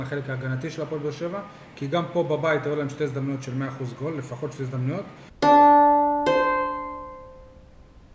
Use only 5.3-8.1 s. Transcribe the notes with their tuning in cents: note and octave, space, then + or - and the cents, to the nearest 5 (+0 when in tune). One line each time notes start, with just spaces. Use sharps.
D4 -10
C5 -10